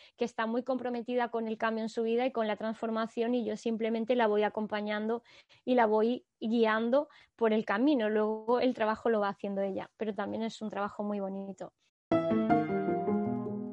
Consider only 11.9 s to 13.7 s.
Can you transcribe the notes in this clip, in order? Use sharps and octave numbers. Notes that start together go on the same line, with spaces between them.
E3 E5
A3
D#3 F5
G3
F3
G#3
B2
G#3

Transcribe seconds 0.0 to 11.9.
que está muy comprometida con el cambio en su vida y con la transformación y yo simplemente la voy acompañando y la voy guiando por el camino. Luego el trabajo lo va haciendo ella, pero también es un trabajo muy bonito.